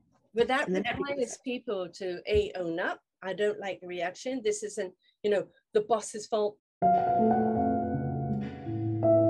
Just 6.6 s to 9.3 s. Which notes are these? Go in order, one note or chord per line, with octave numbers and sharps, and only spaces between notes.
F#3 F5
F#5
F5
A3
F#5
F2 F5
C#3
G#3
A2
A2 E5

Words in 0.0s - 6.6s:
But that requires people to a own up. I don't like the reaction. This isn't, you know, the boss's fault.